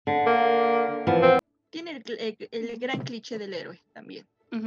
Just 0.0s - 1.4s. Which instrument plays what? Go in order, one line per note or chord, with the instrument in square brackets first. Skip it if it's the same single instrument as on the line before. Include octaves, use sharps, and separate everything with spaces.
[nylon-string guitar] D3
[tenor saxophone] A#3
[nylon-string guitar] E3 F3 B3
[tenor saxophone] C4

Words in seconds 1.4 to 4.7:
Tiene el, cl- el- el gran cliché del héroe también.